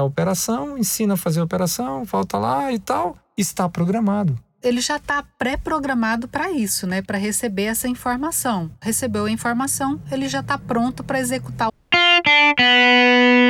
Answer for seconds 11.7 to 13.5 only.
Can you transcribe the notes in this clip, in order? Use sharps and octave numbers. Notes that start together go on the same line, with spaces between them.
F4
D4
B3